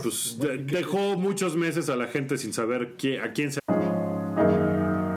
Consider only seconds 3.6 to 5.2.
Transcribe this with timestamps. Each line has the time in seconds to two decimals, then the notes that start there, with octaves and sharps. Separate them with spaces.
3.68 G#2 F3 G#3 C#4 G#4
4.36 F#2 D#3 A#3 D#4 G#4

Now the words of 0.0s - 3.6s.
pues de- dejó muchos meses a la gente sin saber qué- a quién se